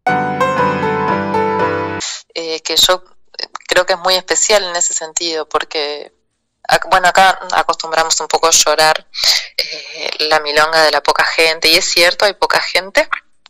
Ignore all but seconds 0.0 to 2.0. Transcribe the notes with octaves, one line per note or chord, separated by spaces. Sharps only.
F#2 D3 G3 B3 F#5
C5
F#2 D3 G3 B3 B4
A4
G2 E3 G3 B4
A4
G2 E3 G3 B4